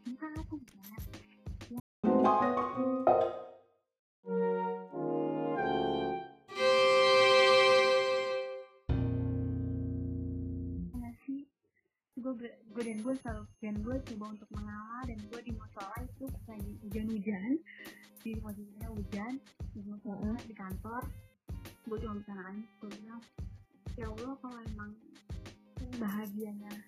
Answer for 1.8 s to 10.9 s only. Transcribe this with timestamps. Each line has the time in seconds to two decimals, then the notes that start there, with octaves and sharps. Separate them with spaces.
2.04 G#3 A3 B3 C4 D#4 F#4
2.24 E5 G5 G#5 C6 C#6 D#6
2.40 B3 C#5 A#6
2.57 C#6 D#6
2.73 B3 C4
3.07 A#4 C5 D#5
4.27 F#3 A#4
4.92 D#3 G#3 A#3 C#4 F4
5.57 C#2 F3 A3 F#4 G#4 G5
6.53 G4 C5
8.89 A#1 F2 D#3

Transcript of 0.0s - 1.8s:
cinta apa gimana ya